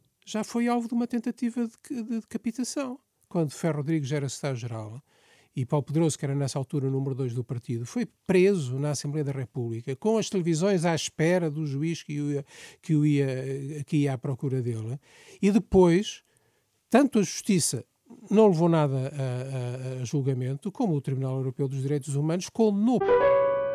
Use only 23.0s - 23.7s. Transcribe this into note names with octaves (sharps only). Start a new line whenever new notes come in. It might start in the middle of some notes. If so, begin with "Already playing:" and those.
Already playing: G4
B4
C#5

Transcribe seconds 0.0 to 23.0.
já foi alvo de uma tentativa de, de decapitação. Quando Ferro Rodrigues era Estado-Geral, e Paulo Pedroso, que era nessa altura o número 2 do partido, foi preso na Assembleia da República, com as televisões à espera do juiz que, ia, que, ia, que ia à procura dele, e depois, tanto a Justiça não levou nada a, a, a julgamento, como o Tribunal Europeu dos Direitos Humanos condenou